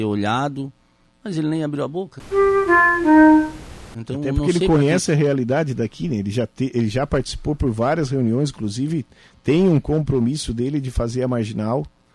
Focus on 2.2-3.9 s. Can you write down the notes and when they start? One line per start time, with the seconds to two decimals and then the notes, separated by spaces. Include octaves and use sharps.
2.31 G4
2.67 F4
3.04 D#4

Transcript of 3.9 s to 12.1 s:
Então Até porque ele conhece a realidade daqui, né? Ele já, te, ele já participou por várias reuniões, inclusive tem um compromisso dele de fazer a marginal,